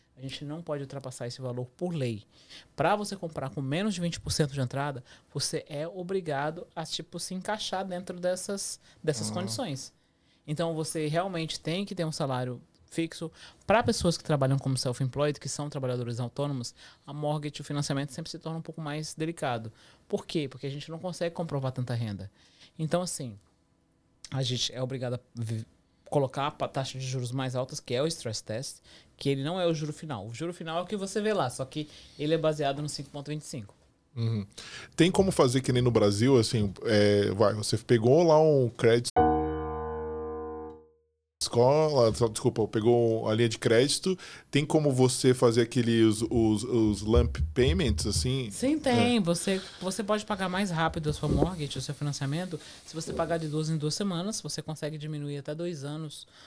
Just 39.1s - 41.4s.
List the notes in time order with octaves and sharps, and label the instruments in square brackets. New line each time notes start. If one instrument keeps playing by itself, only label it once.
[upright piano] D#2 F#5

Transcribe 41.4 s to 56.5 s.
score, lá, desculpa, pegou a linha de crédito, tem como você fazer aqueles os, os lump payments, assim? Sim, tem. É. Você, você pode pagar mais rápido a sua mortgage, o seu financiamento. Se você pagar de duas em duas semanas, você consegue diminuir até dois anos